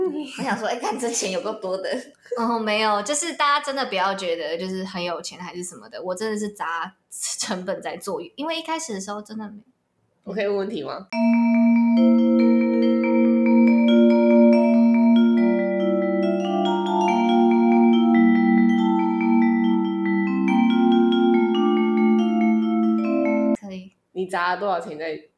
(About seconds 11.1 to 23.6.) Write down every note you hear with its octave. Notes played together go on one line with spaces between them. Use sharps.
A#3 E5
A#3
A#3
A#3
E4 C5
E4
A#3 A#4
A#3
A#4
E4 C5
A#3
A#3
A#3
A#3 D5
F4
A#3 D5
A#3
A#3 E5
A#3
A#3
F4
G3 D5
G3
E4
G3
F4 E5
F5
D4 G5
F4 A#5
F4 A5
F5
A#3 G5
F4
A#3
A#3
E4
G3
G3
G3
G5
E4 A5
A#3
A#3
G3
E4
E4
G3
C4
A#3 G5
F4
F4
F4
A3
D4
A3
A3
E4 F5
A3
E4
E4
D5
C4 E5
A3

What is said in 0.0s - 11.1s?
我想说，哎，看这钱有够多的。嗯，没有，就是大家真的不要觉得就是很有钱还是什么的，我真的是砸成本在做，因为一开始的时候真的没。我可以问问题吗？